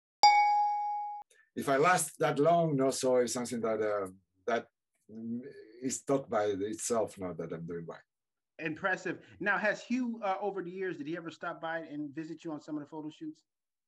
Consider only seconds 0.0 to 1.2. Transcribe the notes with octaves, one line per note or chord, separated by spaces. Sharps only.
G#5